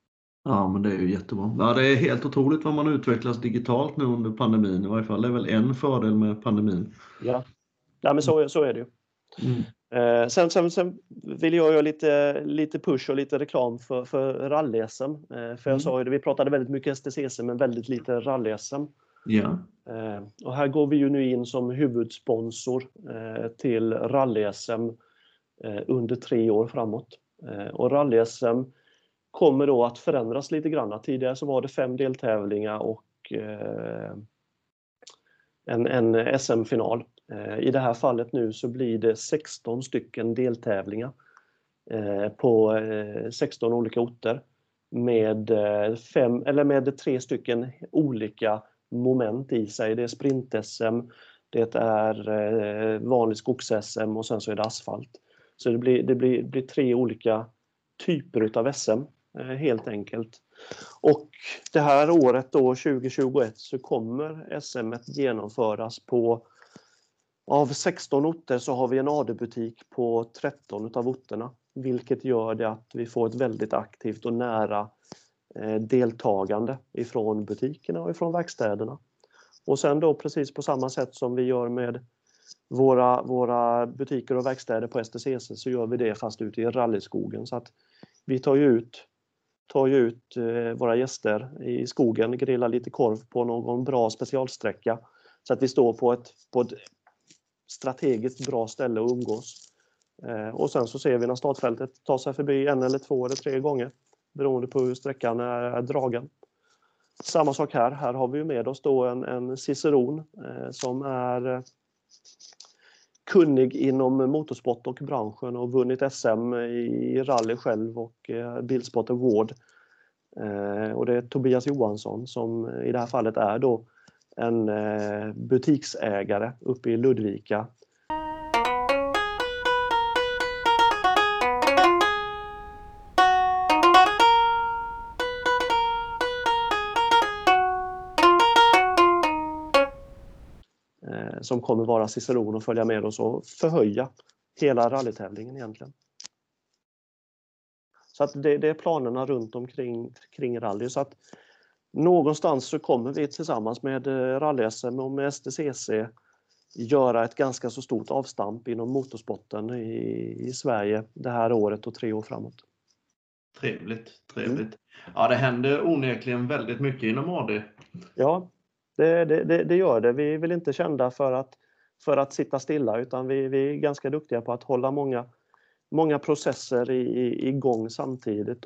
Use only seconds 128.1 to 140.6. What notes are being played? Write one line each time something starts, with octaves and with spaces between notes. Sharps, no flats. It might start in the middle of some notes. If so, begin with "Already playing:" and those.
Already playing: D#4
A#3
B3
C#4
G#4
B4
B4
A#4
B4
B4
A#4
A#4
G#4
F#4
G#4
B3
D#4
C#4
F#4
F4
G#4
F#4
D#4
F4
F#4
G#4
A#4
B4
B4
B4
A#4
B4
A#4
G#4
A#4
A#4
G#4
F#4
D#4
F4
A#4
A#4
F#4
F4
D#4
C#4